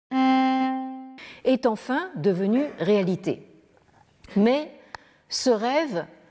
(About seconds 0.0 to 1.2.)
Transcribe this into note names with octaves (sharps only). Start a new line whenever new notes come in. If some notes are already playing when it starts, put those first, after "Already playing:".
C4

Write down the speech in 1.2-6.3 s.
est enfin devenu réalité. Mais ce rêve